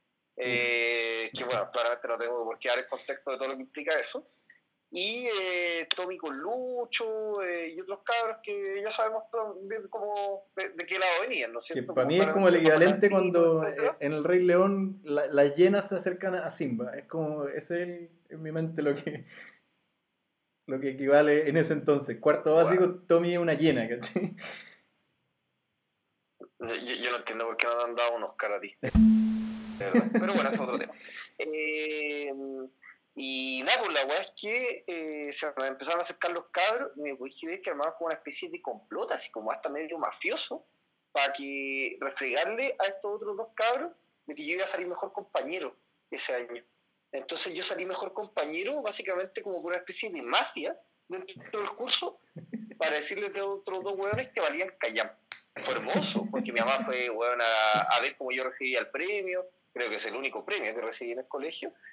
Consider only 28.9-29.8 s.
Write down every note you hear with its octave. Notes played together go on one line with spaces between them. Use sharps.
A3